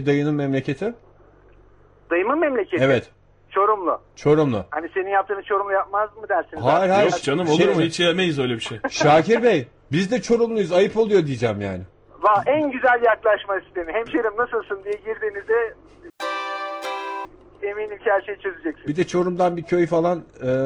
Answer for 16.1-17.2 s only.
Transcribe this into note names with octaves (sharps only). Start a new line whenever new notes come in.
E4 G4 C5 D5 G5
E4 G4 C5 G5